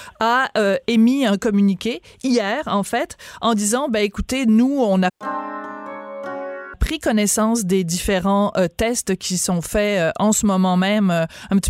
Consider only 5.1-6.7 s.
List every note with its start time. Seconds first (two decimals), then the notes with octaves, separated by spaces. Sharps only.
5.21 G#3 C4 D4
5.64 A#5
5.86 C#5
6.23 C#4 F#4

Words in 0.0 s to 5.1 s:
a euh, émis un communiqué hier, en fait, en disant, ben écoutez, nous, on a